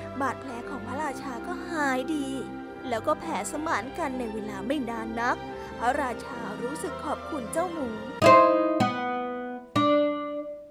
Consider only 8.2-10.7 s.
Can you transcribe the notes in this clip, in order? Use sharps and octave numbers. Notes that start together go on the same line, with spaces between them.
D#4 E4 C5
B3
D4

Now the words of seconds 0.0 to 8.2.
บาดแผลของพระราชาก็หายดีแล้วก็แผ่สมานกันในเวลาไม่นานนักพระราชารู้สึกขอบคุณเจ้าหมู